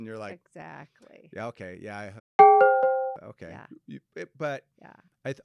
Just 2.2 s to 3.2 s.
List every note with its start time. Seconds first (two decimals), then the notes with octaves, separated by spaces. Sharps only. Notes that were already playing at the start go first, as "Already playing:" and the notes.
2.39 G#4 G5
2.61 C5
2.83 C5